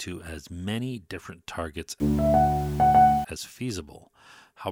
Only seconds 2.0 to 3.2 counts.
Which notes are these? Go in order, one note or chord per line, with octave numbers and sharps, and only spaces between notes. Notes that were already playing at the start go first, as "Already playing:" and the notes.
Already playing: D2 D3
E5
F#5
F#5
F#5